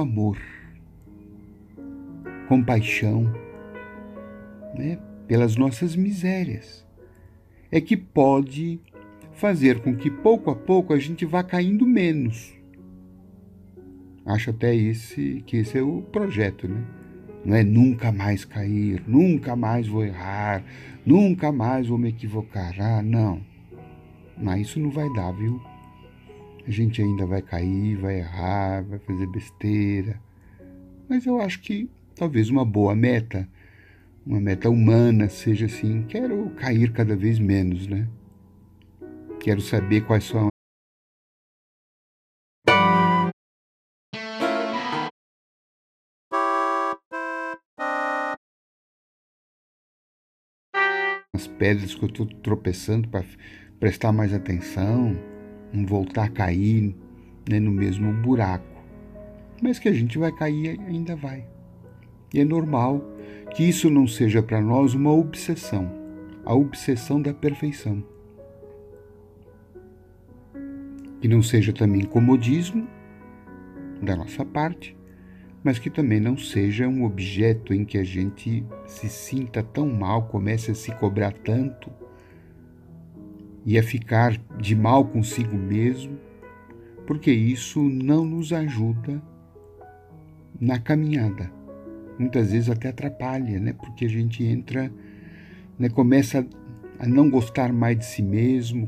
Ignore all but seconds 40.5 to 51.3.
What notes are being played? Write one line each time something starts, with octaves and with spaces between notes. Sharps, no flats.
G2 F3 G4 D5 F#5 B5
A3
C#4 E4 F4 A#4
A#3 B3 A4 B5
D#3
E4 G4 C#5
E4 C5
C4 D4 D#5
F#3 G4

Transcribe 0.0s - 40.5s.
amor compaixão né, pelas nossas misérias. É que pode fazer com que pouco a pouco a gente vá caindo menos. Acho até esse que esse é o projeto, né? Não é nunca mais cair, nunca mais vou errar, nunca mais vou me equivocar. Ah, não. Mas isso não vai dar, viu? A gente ainda vai cair, vai errar, vai fazer besteira. Mas eu acho que talvez uma boa meta, uma meta humana seja assim, quero cair cada vez menos, né? Quero saber quais são